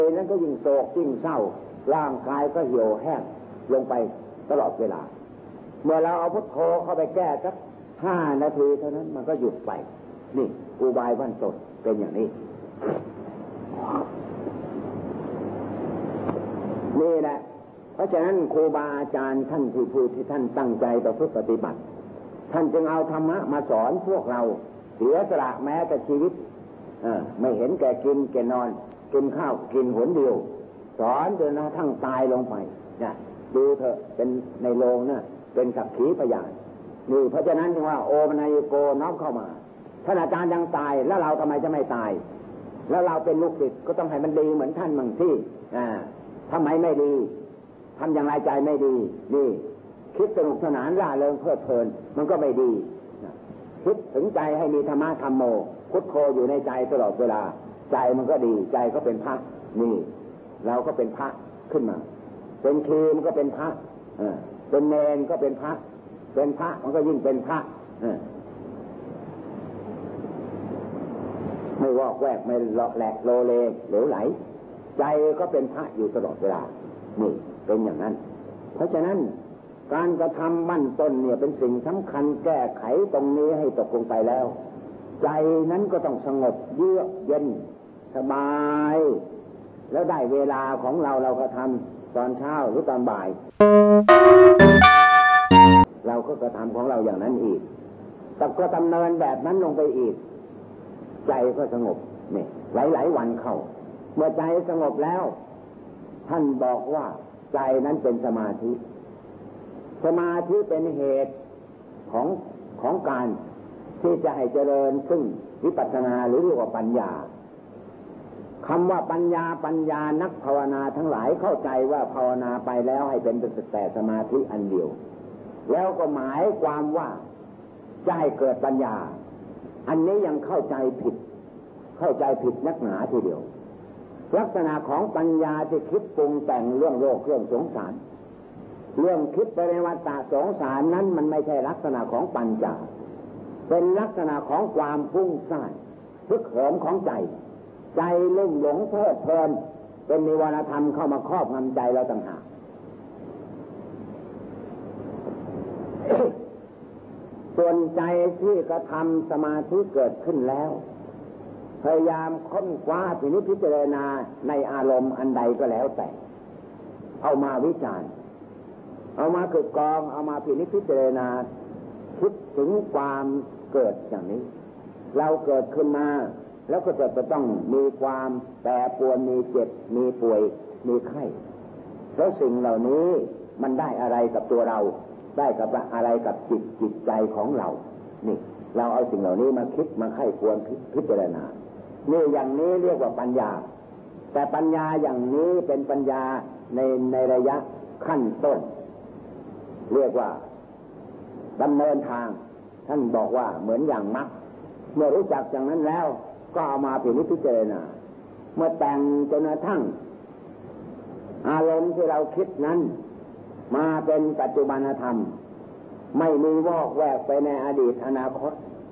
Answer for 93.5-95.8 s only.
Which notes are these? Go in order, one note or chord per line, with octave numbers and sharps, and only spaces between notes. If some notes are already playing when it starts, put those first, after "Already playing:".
G#3
F4 F#4 D#5
E2 G3 A6
F#5 D6
F#2 A#5